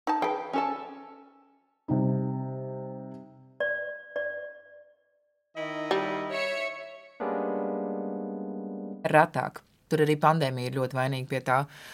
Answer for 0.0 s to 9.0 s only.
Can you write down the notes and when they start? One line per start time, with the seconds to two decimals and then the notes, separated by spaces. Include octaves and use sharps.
0.07 D#4 A5
0.22 G#4 B4 G5
0.53 C#4 A4 A5
1.88 C3 G3 D#4
3.60 D5
4.16 D5
5.55 D#3 E4 D#5
5.91 G3
6.31 C#5 E5 C#7
7.20 G3 G#3 A#3 B3 C#4 D4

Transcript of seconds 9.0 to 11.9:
ir retāk, tur arī pandēmija ir ļoti vainīga pie tā,